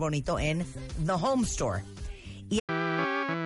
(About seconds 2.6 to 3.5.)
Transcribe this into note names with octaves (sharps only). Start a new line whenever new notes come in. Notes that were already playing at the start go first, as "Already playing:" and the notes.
E3 G4
C#4
E3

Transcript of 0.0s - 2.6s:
bonito en The Home Store. Y